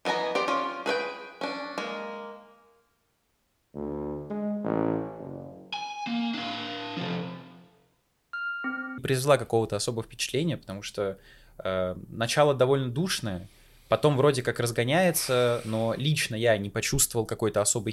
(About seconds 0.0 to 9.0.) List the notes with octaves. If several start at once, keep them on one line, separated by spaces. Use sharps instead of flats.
E3 B3 D#5 G#5 A#5
G4 C5 D5
C#4 F4
G#4 B4 C#5 G5
C#4 D4
G#3 A#3
D2
G#3
A1
F#1
G#5
A#3
D4 F5
C3 F3
F6
C4